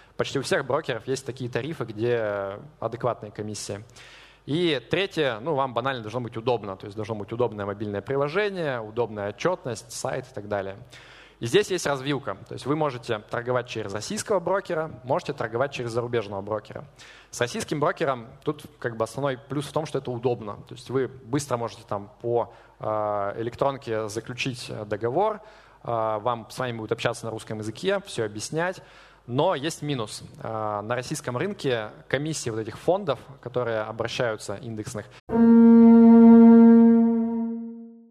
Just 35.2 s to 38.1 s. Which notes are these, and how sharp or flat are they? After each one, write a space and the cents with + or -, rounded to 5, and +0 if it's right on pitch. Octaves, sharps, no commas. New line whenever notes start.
A#3 -20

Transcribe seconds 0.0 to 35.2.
Почти у всех брокеров есть такие тарифы, где адекватные комиссии. И третье, ну, вам банально должно быть удобно, то есть должно быть удобное мобильное приложение, удобная отчетность, сайт и так далее. И здесь есть развилка. То есть вы можете торговать через российского брокера, можете торговать через зарубежного брокера. С российским брокером тут как бы основной плюс в том, что это удобно. То есть вы быстро можете там по электронке заключить э, договор, э, вам с вами будут общаться на русском языке, все объяснять. Но есть минус. На российском рынке комиссии вот этих фондов, которые обращаются индексных,